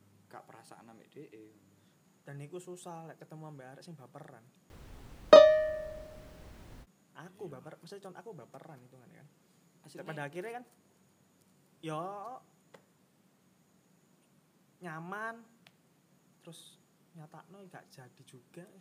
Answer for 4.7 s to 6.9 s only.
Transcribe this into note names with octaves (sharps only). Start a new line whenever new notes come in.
D5 D#5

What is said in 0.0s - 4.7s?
gak perasaan ambek DE dan iku susah lek ketemu mbak arek sing baperan.